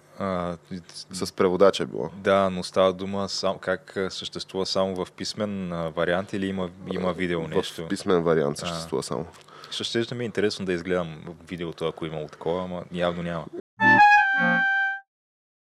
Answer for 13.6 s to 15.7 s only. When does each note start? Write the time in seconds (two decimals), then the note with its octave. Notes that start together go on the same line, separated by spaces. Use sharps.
13.80 A#2 G3 C4 D#4 A5
13.98 G#5
14.16 G5
14.35 F3 A#3 C#4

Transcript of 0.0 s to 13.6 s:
А, с преводача е било. Да, но става дума сам, как съществува само в писмен вариант или има, има видео нещо? В писмен вариант съществува а. само. Ще ще ми е интересно да изгледам видеото, ако имало такова, ама явно няма.